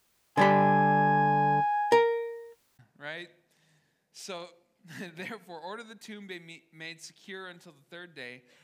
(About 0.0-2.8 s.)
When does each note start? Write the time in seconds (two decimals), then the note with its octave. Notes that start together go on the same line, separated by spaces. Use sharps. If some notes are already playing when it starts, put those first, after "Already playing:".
0.37 D3 G3 G#5 B5
1.92 A#4